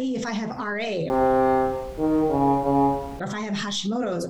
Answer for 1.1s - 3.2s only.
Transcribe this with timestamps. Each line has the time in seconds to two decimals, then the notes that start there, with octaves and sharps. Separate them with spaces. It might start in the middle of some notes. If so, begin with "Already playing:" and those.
Already playing: C3
1.98 D#3
2.30 C#3
2.64 C#3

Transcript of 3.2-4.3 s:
or if I have Hashimoto's, or